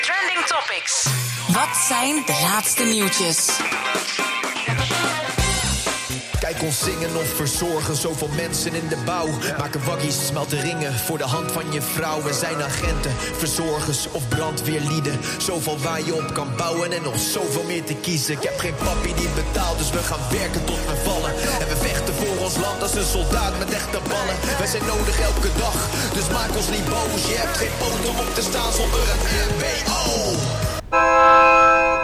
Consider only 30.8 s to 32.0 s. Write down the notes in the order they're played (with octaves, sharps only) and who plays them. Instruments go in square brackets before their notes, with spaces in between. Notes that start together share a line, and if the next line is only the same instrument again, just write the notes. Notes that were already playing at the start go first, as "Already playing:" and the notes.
[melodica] E4 C5 G#5 E6